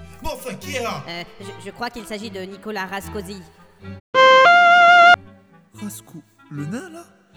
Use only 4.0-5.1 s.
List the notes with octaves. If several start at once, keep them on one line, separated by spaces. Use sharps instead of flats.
C5
F5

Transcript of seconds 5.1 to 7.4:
Rascou, le nain là?